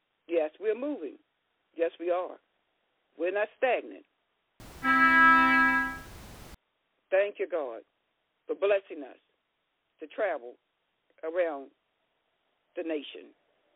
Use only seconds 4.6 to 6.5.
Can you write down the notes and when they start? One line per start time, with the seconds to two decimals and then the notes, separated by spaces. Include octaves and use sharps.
4.84 C4 E4